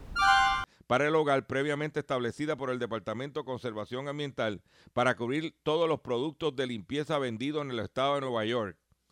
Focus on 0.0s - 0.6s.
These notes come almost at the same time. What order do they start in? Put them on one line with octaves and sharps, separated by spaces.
F6 D6 G5 F#6 C6